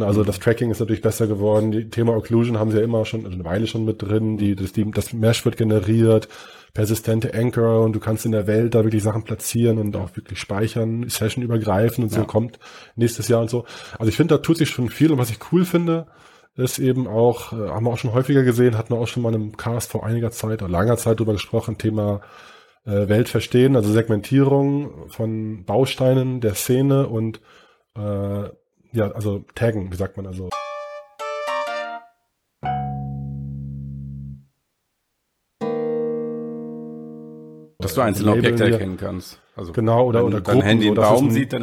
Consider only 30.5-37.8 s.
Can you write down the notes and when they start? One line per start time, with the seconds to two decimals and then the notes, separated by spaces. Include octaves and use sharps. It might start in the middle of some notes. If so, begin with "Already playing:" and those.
30.51 D5 G#5 C#6 D6
31.19 A4 D5
31.47 C4 A#5 C#6
31.67 A#3 D#4 F5
32.63 C#2 F#5
35.61 D#3 A#3 B4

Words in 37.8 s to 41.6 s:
dass du einzelne Labeln Objekte erkennen kannst. Also Genau, oder- wenn oder dein Gruppen, Handy so, einen ist Baum ein- sieht, dann